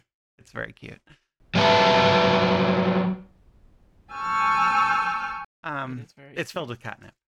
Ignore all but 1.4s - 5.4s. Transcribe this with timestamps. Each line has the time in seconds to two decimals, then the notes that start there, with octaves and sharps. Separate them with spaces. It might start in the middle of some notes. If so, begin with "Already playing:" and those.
1.55 F#3 G3 B4 E5 A5
4.11 G#5 A5 C#6 E6 F6 G6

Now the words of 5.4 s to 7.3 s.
Um is very it's filled with catnip.